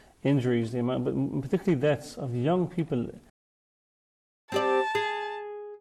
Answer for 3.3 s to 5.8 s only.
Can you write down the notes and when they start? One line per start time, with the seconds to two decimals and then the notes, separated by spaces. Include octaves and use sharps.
4.52 C4 G4 D5 A5
4.95 G#4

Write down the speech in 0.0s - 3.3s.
injuries, the amount, but particularly deaths of young people,